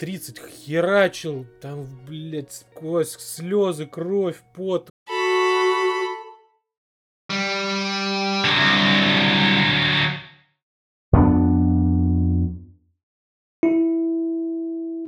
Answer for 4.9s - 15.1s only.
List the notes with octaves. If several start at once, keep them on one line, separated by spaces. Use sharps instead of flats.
F#4 A4 B5
G3
D3 F#3
C2
F2 B3 C#4 D4
E4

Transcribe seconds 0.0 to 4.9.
30 херачил, там, блядь, сквозь слезы, кровь, пот,